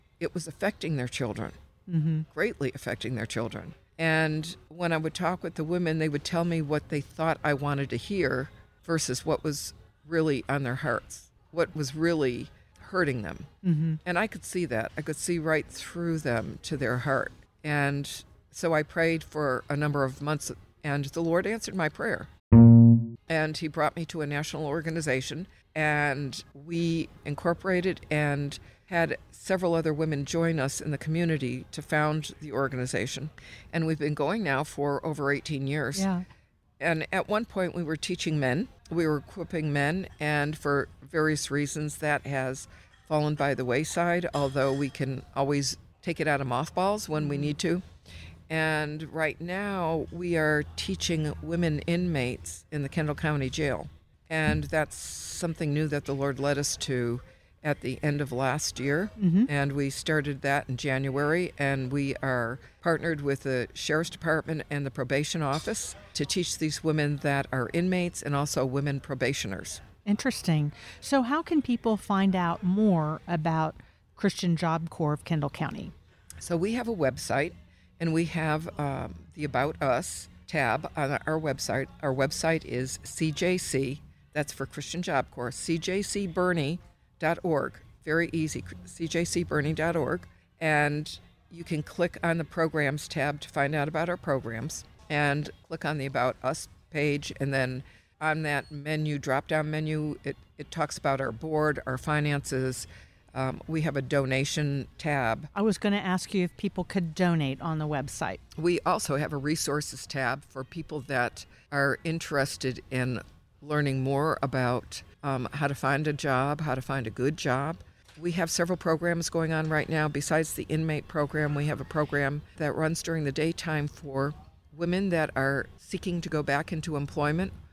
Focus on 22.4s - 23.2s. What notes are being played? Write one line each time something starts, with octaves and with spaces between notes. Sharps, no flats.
A#2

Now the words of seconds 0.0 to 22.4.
it was affecting their children, greatly affecting their children. And when I would talk with the women, they would tell me what they thought I wanted to hear versus what was really on their hearts, what was really hurting them. Mm-hmm. And I could see that. I could see right through them to their heart. And so I prayed for a number of months, and the Lord answered my prayer.